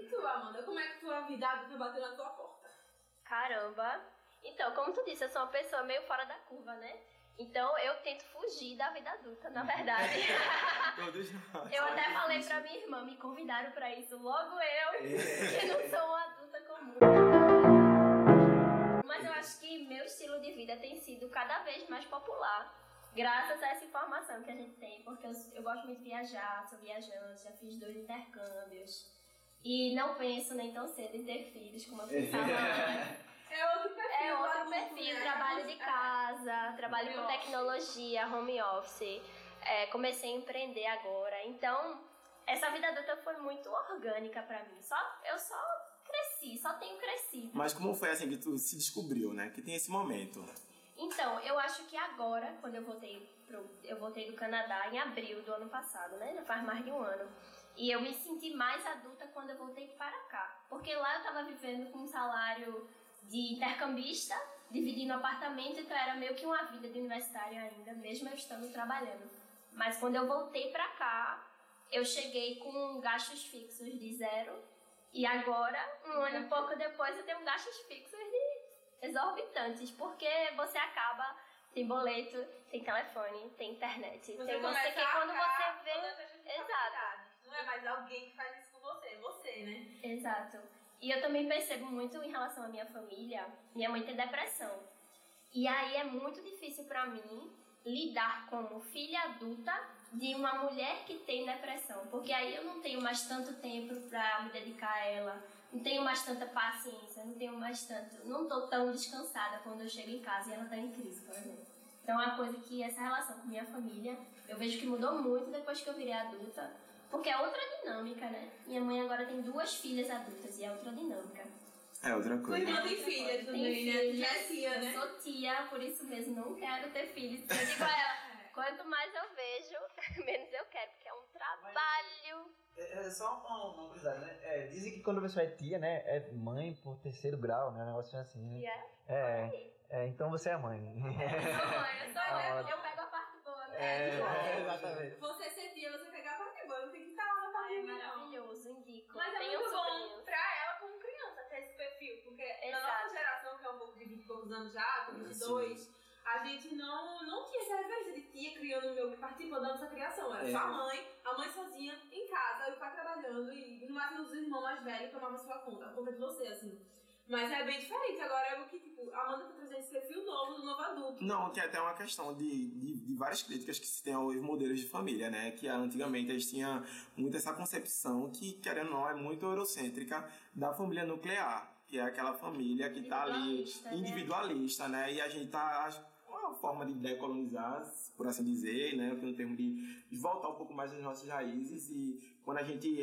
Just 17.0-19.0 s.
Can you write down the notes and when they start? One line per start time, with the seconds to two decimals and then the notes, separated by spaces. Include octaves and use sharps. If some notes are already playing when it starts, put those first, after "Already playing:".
17.01 A#1 A#2 A#4
17.16 G4
17.33 E4
17.49 G4
17.64 A#1 A#2
18.27 C#2 C#3 E3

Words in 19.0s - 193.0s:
Mas eu acho que meu estilo de vida tem sido cada vez mais popular, graças a essa informação que a gente tem, porque eu, eu gosto muito de viajar, sou viajante, já fiz dois intercâmbios. E não penso nem tão cedo em ter filhos, como eu pensava antes. É outro perfil. É outro adulto, perfil, né? trabalho de casa, trabalho com Home office. tecnologia, home office. É, comecei a empreender agora. Então, essa vida adulta foi muito orgânica pra mim. Só, eu só cresci, só tenho crescido. Mas como foi assim que tu se descobriu, né? Que tem esse momento. Então, eu acho que agora, quando eu voltei pro, eu voltei do Canadá em abril do ano passado, né? Já faz mais de um ano. E eu me senti mais adulta quando eu voltei para cá. Porque lá eu tava vivendo com um salário de intercambista, dividindo apartamento, então era meio que uma vida de universitário ainda, mesmo eu estando trabalhando. Mas quando eu voltei para cá, eu cheguei com gastos fixos de zero. E agora, um ano e pouco depois, eu tenho gastos fixos de exorbitantes, porque você acaba tem boleto, tem telefone, tem internet, Você tem não sei o começa que. Quando você vê. responsabilidades. Não é mais alguém que faz isso com você, é você, né? Exato. E eu também percebo muito em relação à minha família, minha mãe tem depressão. E aí é muito difícil pra mim lidar como filha adulta de uma mulher que tem depressão, porque aí eu não tenho mais tanto tempo pra me dedicar a ela, não tenho mais tanta paciência, não tenho mais tanto, não tô tão descansada quando eu chego em casa e ela tá em crise, por exemplo. Então é uma coisa que essa relação com minha família, eu vejo que mudou muito depois que eu virei adulta, porque é outra dinâmica, né? Minha mãe agora tem duas filhas adultas e é outra dinâmica. É outra coisa. irmã tem filha Tem também, né? Tu já é tia, eu né? sou tia, por isso mesmo não quero ter filhos. Eu digo a ela, quanto mais eu vejo, menos eu quero, porque é um trabalho. É, é só uma, uma curiosidade, né? É, dizem que quando a pessoa é tia, né? É mãe por terceiro grau, né? Um negócio assim, né? E é, É, é, então você é mãe. eu sou mãe, eu sou Ah, eu, eu pego a parte boa, né? É, exatamente. Você ser tia, você pegar a parte boa, tem que estar lá na parte Ai, é maravilhoso, indico. Mas é muito bom sobrinhos. pra ela como criança ter esse perfil, porque na Exato. nossa geração, que é um pouco de 20 e poucos anos já, com 22, a gente não, não tinha essa referência de tia criando o meu que participou da nossa criação. Era É. só a mãe, a mãe sozinha, em casa, e o pai trabalhando, e no máximo os irmãos mais velhos tomavam sua conta, a conta de você, assim. Mas é bem diferente. Agora é o que, tipo, a Amanda tá trazendo esse perfil novo do novo adulto. Não, tem até uma questão de, de, de várias críticas que se tem aos modelos de família, né? Que antigamente eles tinham muito essa concepção que, querendo ou não, é muito eurocêntrica da família nuclear, que é aquela família que tá ali Individualista, né? individualista, né? E a gente tá forma de decolonizar, por assim dizer, né? Um termo de, de voltar um pouco mais às nossas raízes e quando a gente